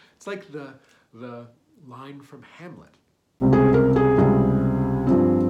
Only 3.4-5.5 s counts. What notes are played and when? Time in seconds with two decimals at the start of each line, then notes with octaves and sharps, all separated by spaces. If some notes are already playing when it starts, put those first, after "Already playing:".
Already playing: C#2 C3 G3 C4
3.53 G#4
3.74 A#4
3.96 G#4
4.18 C#2 C3 G3 C4
5.07 G2 F3 C4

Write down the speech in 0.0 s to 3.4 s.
It's like the, the line from Hamlet